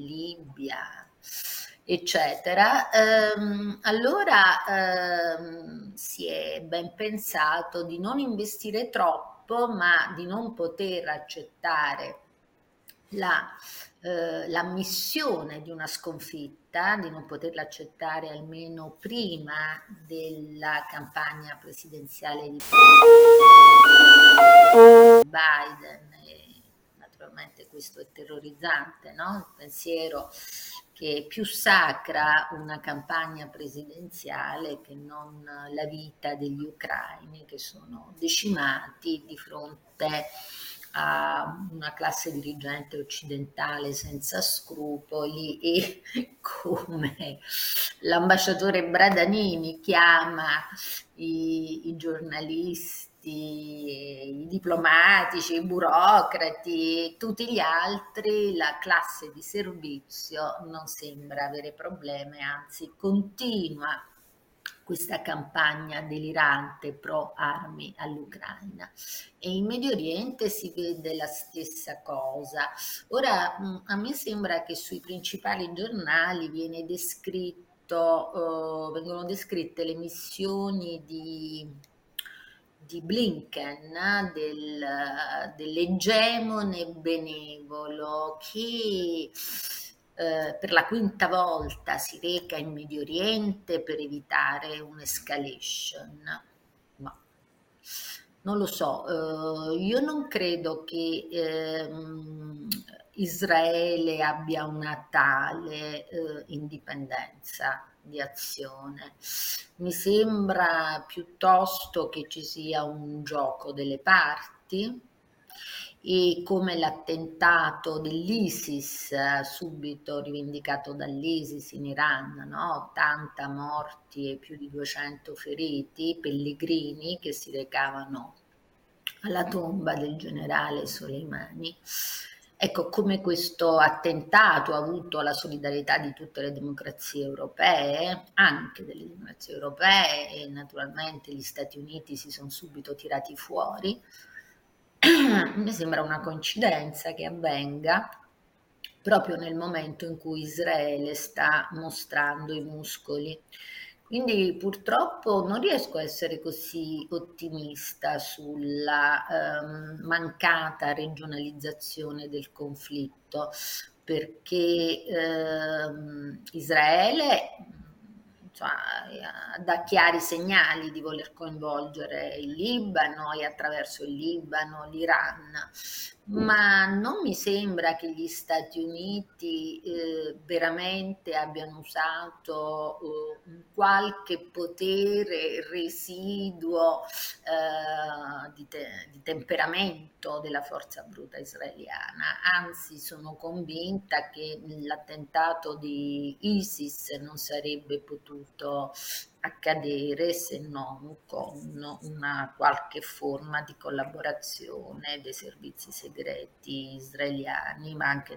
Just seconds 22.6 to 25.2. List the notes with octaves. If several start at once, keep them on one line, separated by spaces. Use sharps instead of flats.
D#6
A#4
C#6
F#6
F5
A#3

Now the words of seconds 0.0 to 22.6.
Libia, eccetera, ehm, allora ehm, si è ben pensato di non investire troppo ma di non poter accettare la, eh, l'ammissione di una sconfitta, di non poterla accettare almeno prima della campagna presidenziale di